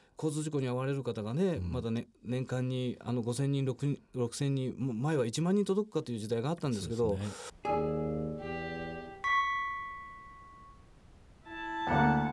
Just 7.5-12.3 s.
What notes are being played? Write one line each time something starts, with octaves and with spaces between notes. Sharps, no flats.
D#2 G#4 D5 G#5 E6
E2 G4
C#6 B6
E4 A5
D2 A#3 F#5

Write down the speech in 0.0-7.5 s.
交通事故に遭われる方がね、うん、まだね年間にあの5,000人6,000人前は1万人届くかという時代があったんですけど、ね、